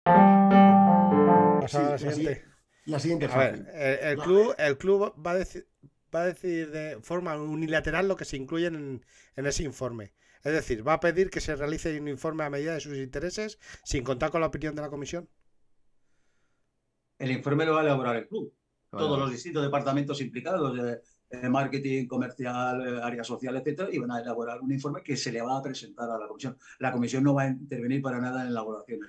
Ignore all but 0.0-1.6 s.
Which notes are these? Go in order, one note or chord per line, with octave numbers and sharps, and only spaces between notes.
F3
G3
G3
G3
F3
D3
F3
D3